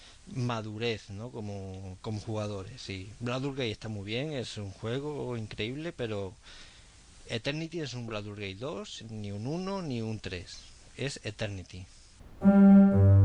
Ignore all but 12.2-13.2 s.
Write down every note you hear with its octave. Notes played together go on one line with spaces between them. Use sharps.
G3
G2